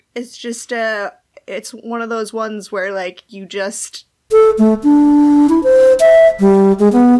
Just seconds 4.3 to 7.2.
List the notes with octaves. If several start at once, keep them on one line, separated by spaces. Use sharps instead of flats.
A4
A3
D4
E4
C5
E5
G3
G#3
B3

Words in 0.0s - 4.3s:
it's just a it's one of those ones where like you just